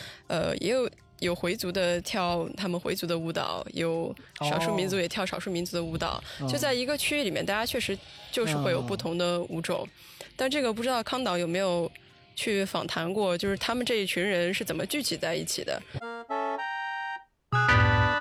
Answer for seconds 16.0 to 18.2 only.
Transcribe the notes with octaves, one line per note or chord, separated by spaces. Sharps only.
A#3 F5
C#4 A4 E5
G5 A#5
B2 G#4 D#6 E6 F#6
C#2 F#2 A2 B3 D4 G4 A5 B5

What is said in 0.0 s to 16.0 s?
呃，也有有回族的跳他们回族的舞蹈，有少数民族也跳少数民族的舞蹈。就在一个区域里面，大家确实就是会有不同的舞种。但这个不知道康导有没有去访谈过，就是他们这一群人是怎么聚集在一起的，